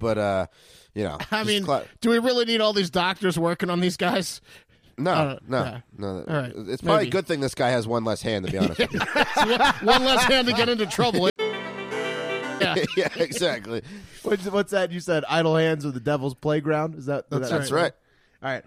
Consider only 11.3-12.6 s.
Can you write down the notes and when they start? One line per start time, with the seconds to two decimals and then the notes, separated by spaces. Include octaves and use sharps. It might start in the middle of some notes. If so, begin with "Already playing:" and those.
11.39 E2 C3 G3 A4
11.52 G4
11.65 E4
11.78 G4
11.91 C3 E3 A3 A4
12.04 G4
12.17 D4
12.30 G4
12.43 C3 D4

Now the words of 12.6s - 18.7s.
Yeah, yeah, exactly. What's, what's that? You said idle hands are the devil's playground. Is that That's That's right. All right.